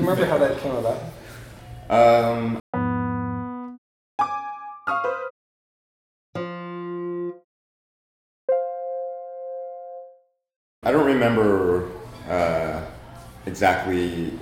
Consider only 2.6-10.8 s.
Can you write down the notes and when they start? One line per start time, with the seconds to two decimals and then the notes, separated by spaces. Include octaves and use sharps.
2.74 E2 G#2 F3 B3
4.19 G#5 D6
4.87 F5 C#6 D#6 F6
5.04 B4 C5
6.35 F3
8.49 C5 F5